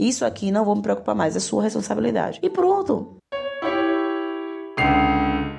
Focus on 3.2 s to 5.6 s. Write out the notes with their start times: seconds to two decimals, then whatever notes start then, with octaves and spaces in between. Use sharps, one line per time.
3.32 C#5
3.62 E4 G4 C#5
4.77 C#2 D3 C7 F7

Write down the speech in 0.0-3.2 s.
Isso aqui não vou me preocupar mais, é sua responsabilidade. E pronto.